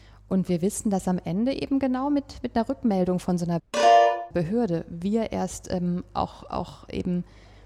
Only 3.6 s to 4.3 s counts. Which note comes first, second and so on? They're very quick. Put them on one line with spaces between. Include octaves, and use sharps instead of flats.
D5 B4 A#4 F4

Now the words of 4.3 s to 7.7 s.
Behörde wir erst ähm, auch, auch eben